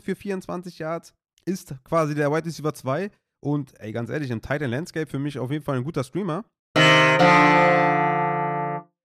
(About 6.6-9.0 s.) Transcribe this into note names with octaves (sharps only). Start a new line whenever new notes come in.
C3 D#3
D3 F3